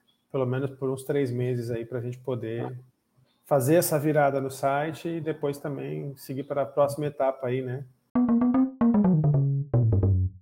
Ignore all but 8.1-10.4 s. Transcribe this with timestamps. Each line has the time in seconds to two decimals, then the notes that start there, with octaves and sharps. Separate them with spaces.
8.15 B3
8.29 A#3
8.41 B3
8.54 C4
8.81 A#3
8.94 G#3
9.04 F#3
9.13 D#3
9.24 D3
9.34 C#3
9.74 B2
9.83 A2
9.92 G2
10.03 G2
10.12 F#2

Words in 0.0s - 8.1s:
Pelo menos por uns três meses aí para a gente poder fazer essa virada no site e depois também seguir para a próxima etapa aí, né,